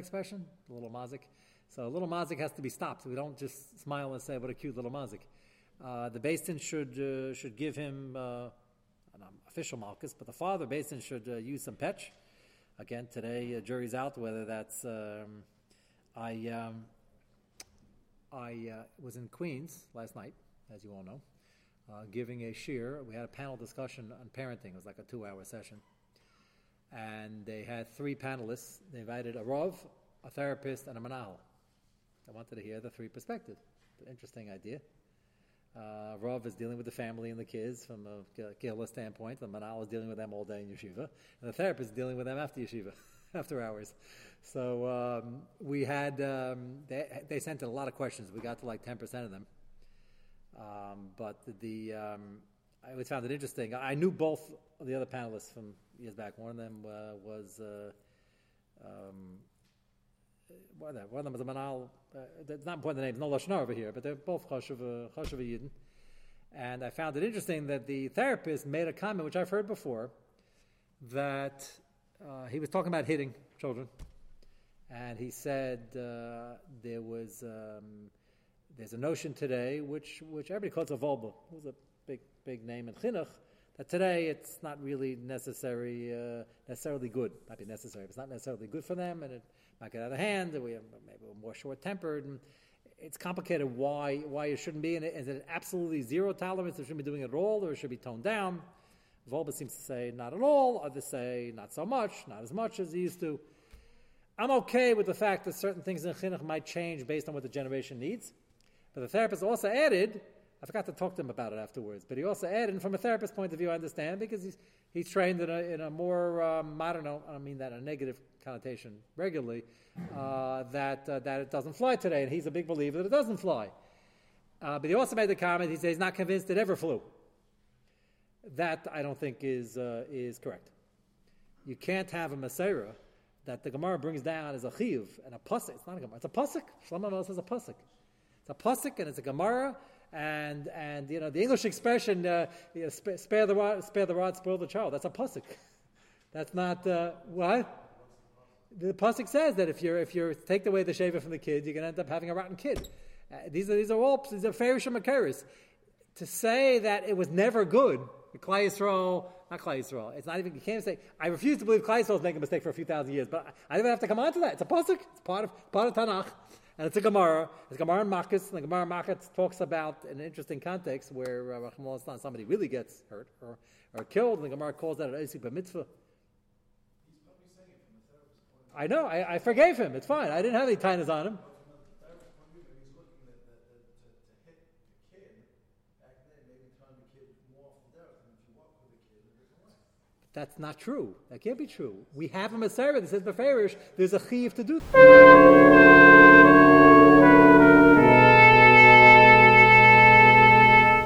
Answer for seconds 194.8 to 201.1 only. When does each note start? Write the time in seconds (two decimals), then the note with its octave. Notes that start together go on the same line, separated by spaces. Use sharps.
194.94 F#2 D3 F#3 A3 C5
195.32 C#5
195.69 C5
196.44 C#5
197.19 B4
197.57 A#4
197.94 B2 G#3 A4